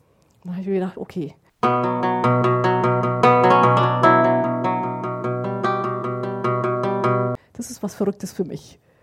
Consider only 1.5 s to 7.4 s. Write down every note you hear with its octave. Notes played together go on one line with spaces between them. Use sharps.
B2 B3
F#3
F#3
B2
B2
F#3
B2
B2
B2 B3
F#3
C#4
B2
D4
F#3
F#3 E4
F#3
B2
F#3
B2
B2
B2
G3
B2 G4
B2
B2
G3
B2
B2
G3
B2